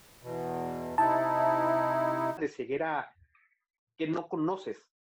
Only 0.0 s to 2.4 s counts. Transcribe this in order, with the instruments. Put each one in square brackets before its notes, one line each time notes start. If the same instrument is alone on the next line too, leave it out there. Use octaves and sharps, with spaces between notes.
[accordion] E2 B2
[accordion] C3 D#4 E4 [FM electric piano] A5